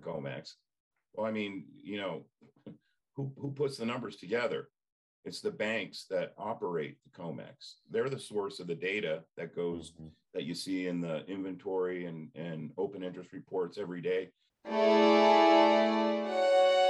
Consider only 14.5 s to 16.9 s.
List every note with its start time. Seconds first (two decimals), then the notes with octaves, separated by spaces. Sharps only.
14.68 A3 E4 G#4 D5
16.27 F#4 C#5 F#5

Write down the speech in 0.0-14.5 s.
COMEX. Well, I mean, you know, who who puts the numbers together? It's the banks that operate the COMEX. They're the source of the data that goes mm-hmm. that you see in the inventory and, and open interest reports every day,